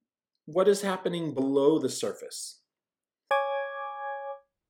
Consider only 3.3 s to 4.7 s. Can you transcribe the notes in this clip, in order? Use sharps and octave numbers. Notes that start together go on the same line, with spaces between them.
C#5 G#5 D6 G#6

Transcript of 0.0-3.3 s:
What is happening below the surface?